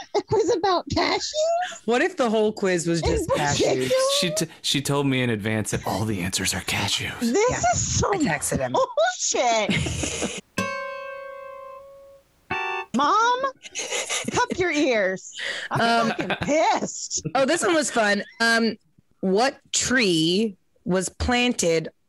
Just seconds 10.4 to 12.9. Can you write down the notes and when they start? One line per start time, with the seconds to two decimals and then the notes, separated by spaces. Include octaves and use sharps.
10.58 C5 C#5
12.51 F#4 G4 A#4 A5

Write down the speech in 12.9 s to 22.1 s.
Mom, cup your ears. I'm Um, fucking pissed. Oh, this one was fun. Um, what tree was planted